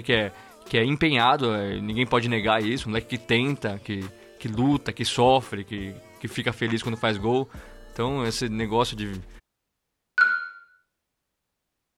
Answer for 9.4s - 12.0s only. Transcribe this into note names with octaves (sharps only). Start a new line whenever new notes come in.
F6 F#6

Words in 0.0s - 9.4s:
que é, que é empenhado, é, ninguém pode negar isso, um moleque que tenta, que, que luta, que sofre, que, que fica feliz quando faz gol. Então, esse negócio de